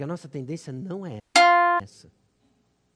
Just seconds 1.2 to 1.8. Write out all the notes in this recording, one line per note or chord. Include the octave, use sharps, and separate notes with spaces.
F4